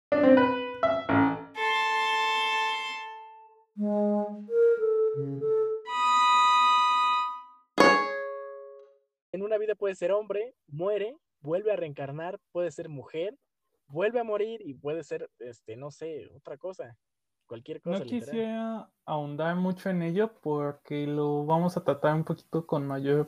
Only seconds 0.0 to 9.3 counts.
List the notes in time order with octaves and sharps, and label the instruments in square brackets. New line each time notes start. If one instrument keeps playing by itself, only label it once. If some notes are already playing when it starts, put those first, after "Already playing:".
[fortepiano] D4
C4
B4
E5
A1
[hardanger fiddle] A4 C6
[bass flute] G#3
A#4
A4
C#3
A4
[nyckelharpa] B5 D#6
[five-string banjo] G#4 C#5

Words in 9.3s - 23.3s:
En una vida puede ser hombre, muere, vuelve a reencarnar, puede ser mujer, vuelve a morir y puede ser, este, no sé, otra cosa. Cualquier cosa. No quisiera ahondar mucho en ello porque lo vamos a tratar un poquito con mayor